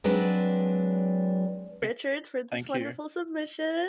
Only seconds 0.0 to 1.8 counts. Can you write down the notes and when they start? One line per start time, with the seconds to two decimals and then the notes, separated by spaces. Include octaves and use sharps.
0.04 F#3 G#3 C4 D4 B4 D5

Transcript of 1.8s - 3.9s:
Richard, for this Thank you. wonderful submission.